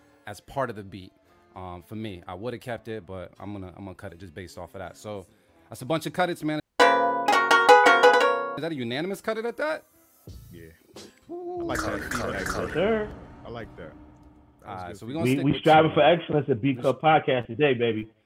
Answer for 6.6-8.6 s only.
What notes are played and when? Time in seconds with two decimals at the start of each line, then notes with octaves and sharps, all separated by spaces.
6.80 C#3 F3 A#3 B4
7.28 G#4
7.32 F#4 A#4
7.51 F#4 A#4
7.69 G#4 B4
7.86 C#3 F3 B3 F#4 A#4
8.03 G#4 B4
8.13 B4
8.20 A#4 C#5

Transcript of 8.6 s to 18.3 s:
Is that a unanimous cut it at that? Yeah. I like that feedback. Yes, sir. I like that. All right, so we gonna We, stick we striving you. for excellence at Beat Club Podcast today, baby.